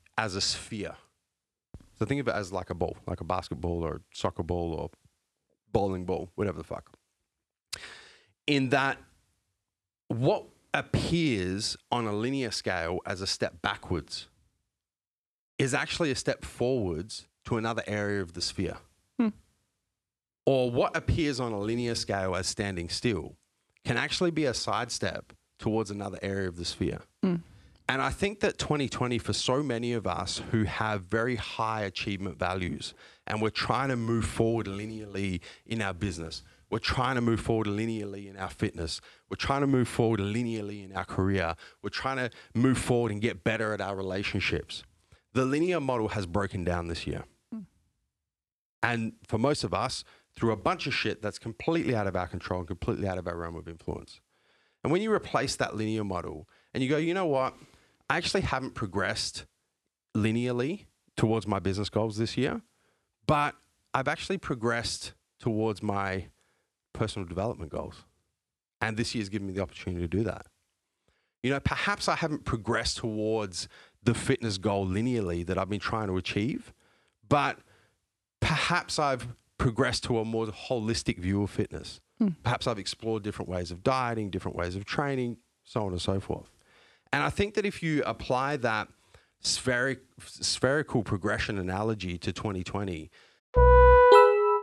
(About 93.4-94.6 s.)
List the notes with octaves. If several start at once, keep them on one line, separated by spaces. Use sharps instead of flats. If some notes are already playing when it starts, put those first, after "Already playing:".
B1 B4
G#4 B5 E6